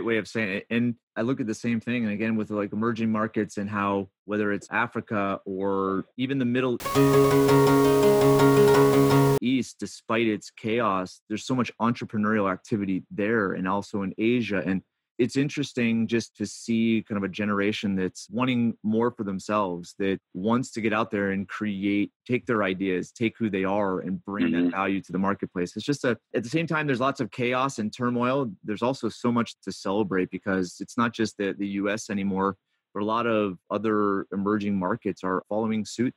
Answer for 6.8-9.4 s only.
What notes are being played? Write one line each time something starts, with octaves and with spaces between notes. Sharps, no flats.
C#5
C#3 D#5
C#3 C#5
C#5
C#3 B4
C#3 A#4
C#3 A#4
D#4
G#3
C#3
C#3 A#4
G#3
A#4
C#3 B4
C#3
C#3 A#4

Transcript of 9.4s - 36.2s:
East, despite its chaos, there's so much entrepreneurial activity there, and also in Asia. And it's interesting just to see kind of a generation that's wanting more for themselves, that wants to get out there and create, take their ideas, take who they are, and bring that Mhm. value to the marketplace. It's just a, at the same time, there's lots of chaos and turmoil. There's also so much to celebrate because it's not just the, the US anymore, but a lot of other emerging markets are following suit